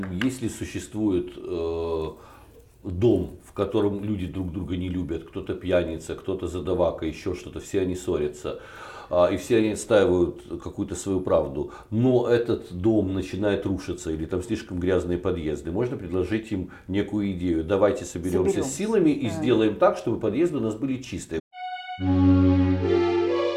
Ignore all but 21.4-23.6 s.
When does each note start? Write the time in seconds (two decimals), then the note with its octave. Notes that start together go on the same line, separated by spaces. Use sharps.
21.51 F#5
21.97 F#2 C#4
22.76 F4 G4 A4
23.23 B4 C#5 D5